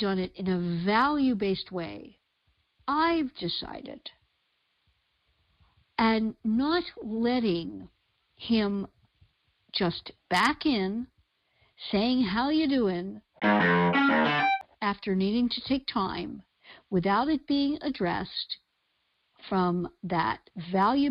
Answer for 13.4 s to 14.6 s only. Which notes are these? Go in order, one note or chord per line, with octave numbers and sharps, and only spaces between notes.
G#2
F2
C#4
D#2
D3
G5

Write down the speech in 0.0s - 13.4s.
done it in a value based way, I've decided, and not letting him just back in, saying how you doing?